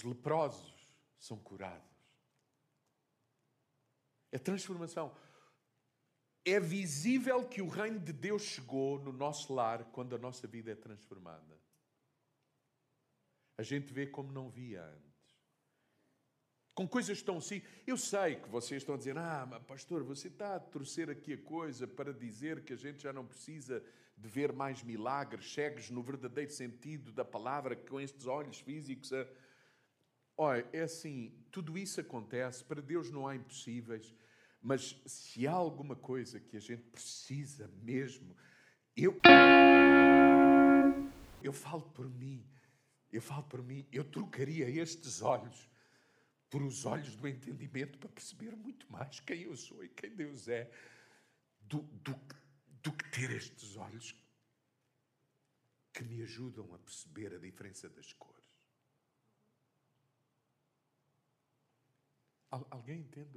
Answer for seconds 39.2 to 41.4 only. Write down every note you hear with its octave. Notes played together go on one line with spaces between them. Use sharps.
C#4 F4